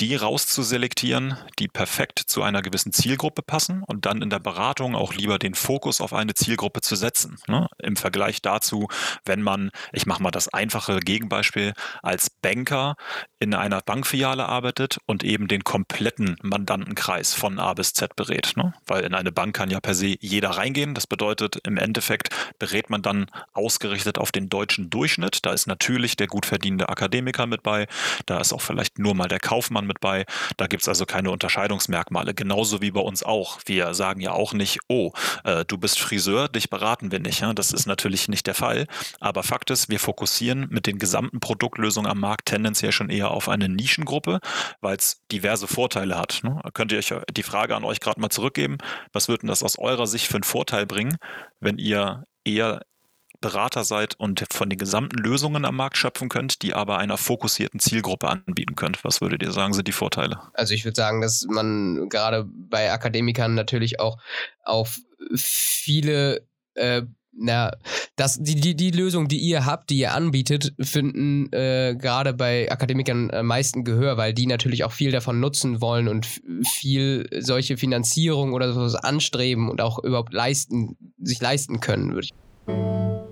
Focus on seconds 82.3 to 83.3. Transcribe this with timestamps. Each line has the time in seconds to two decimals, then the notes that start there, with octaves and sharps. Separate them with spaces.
82.68 G#2 F#3 A3